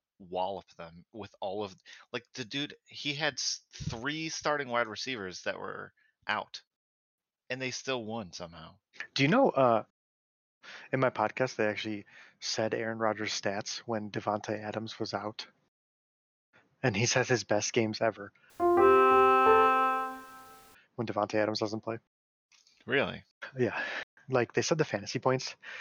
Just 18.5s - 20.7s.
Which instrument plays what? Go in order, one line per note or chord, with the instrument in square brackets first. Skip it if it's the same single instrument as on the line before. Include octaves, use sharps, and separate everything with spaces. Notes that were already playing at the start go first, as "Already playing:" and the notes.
[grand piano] F4
[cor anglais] C4 [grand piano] G4
[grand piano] G4
A4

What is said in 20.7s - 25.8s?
when Davante Adams doesn't play. Really? Yeah, like they said the fantasy points,